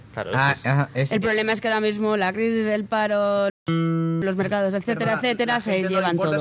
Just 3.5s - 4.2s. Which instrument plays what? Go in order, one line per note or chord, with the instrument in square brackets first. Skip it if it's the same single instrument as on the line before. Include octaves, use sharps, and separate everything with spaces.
[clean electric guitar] E3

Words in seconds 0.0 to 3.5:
Claro, Ah, es- ajá, es- El problema es que ahora mismo la crisis, el paro,